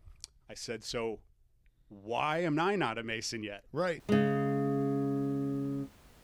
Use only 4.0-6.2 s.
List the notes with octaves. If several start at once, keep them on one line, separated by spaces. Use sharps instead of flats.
C#3 G#3